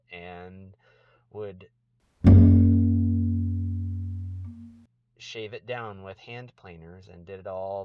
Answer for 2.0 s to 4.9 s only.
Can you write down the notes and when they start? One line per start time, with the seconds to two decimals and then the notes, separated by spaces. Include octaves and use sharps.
2.24 F#2 A#3